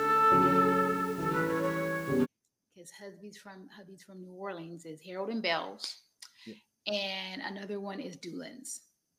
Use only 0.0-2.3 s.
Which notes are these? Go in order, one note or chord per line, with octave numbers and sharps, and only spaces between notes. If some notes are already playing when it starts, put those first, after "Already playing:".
Already playing: D3 A3 C#4 A4
C#3 F#3 C#4
E3 G3 C#4 A4
B4
C#5
C#5
C#3 G3 B3